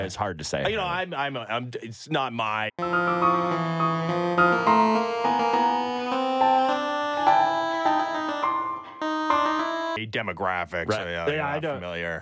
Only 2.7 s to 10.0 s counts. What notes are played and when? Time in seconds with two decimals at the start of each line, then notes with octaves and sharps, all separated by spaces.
2.79 F3 E6
2.93 D#6 F6
3.07 D6 E6
3.22 C#6 D#6
3.51 E3
3.80 C#6 D#6
4.09 F3
4.38 F3 D#6 F6
4.52 A#3
4.66 A3 A#5 C6
4.95 A#3
5.24 B3 G#5 A#5
5.39 A#3
5.53 B3 G#5 A#5
6.12 C4
6.41 G5 A5
6.69 D4
7.17 G#5
7.27 E4 G5 A5
7.85 D#4 G5 A5
8.00 E4
8.13 D#4
8.29 D4
8.43 C6 D6
9.02 D#4
9.30 D4 C6 D6
9.45 D#4
9.59 E4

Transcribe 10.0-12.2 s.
demographic. So Right. yeah, Yeah, I'm don't- familiar.